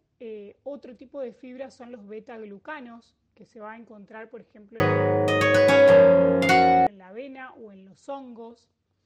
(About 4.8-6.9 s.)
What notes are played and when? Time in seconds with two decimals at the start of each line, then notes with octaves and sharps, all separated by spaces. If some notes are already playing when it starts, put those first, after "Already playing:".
Already playing: G#2 D#3 F#3 B3 B4 C#5 D#5
5.28 D#5
5.41 C#5
5.54 B4
5.68 C#4 C#5
5.88 F#2 F3 A#3
6.42 F5
6.49 F#4 F#5